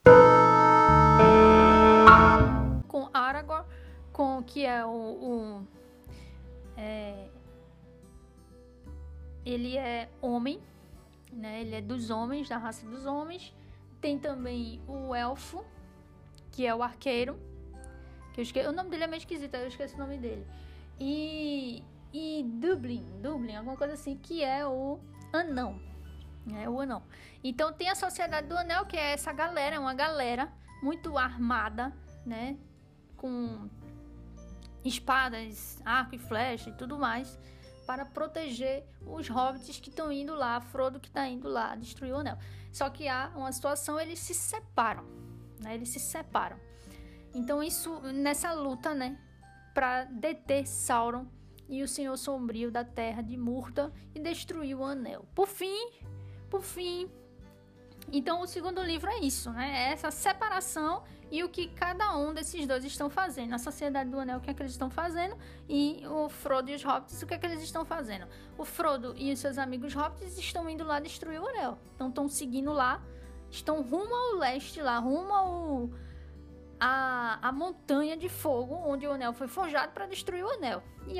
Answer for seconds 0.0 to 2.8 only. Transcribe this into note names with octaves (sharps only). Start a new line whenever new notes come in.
B2 F3 C4 D#4 A4 B4
D2
D1 F3 A3
B1 E2 C#6 E6 F6
C2 A2 C4